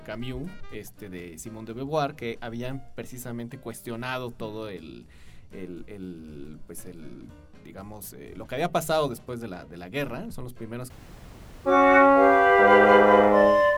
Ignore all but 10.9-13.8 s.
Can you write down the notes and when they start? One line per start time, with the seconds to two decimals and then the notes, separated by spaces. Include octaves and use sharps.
11.67 C#4 F#4 D6
12.15 G4 B4 F5
12.60 G#2
13.32 D5 C6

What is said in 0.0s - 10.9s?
Camus, este, de Simone de Beauvoir, que habían precisamente cuestionado todo el, el, el, pues el digamos, eh, lo que había pasado después de la, de la guerra, son los primeros